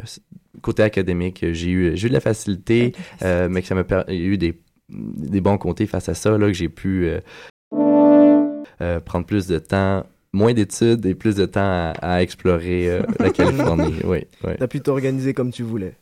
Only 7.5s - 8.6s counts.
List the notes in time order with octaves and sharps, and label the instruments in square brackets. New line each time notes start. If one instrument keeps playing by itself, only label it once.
[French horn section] D3 A3 B3 D4